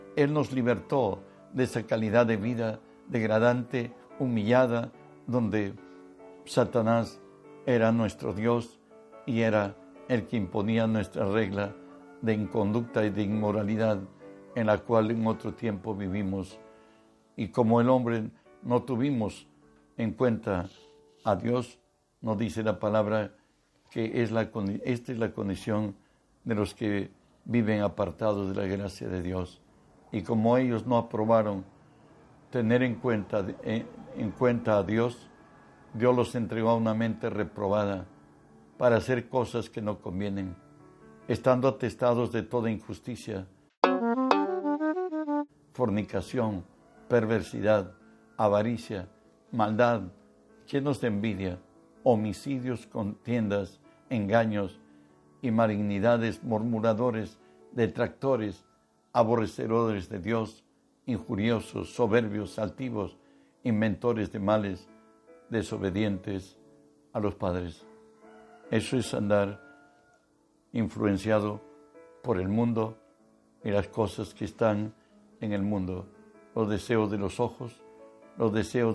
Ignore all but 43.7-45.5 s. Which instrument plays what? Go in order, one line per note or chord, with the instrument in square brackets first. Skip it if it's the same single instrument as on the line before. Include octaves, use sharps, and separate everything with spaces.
[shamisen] F#3 [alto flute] C4
[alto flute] A#3
C4
[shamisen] G3 [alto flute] D4
[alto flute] F#4
D4
D#4
F#4
D#4
D4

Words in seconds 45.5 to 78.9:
fornicación, perversidad, avaricia, maldad, llenos de envidia, homicidios, contiendas, engaños y malignidades, murmuradores, detractores, aborrecedores de Dios, injuriosos, soberbios, altivos, inventores de males, desobedientes a los padres. Eso es andar influenciado por el mundo y las cosas que están en el mundo, los deseos de los ojos, los deseos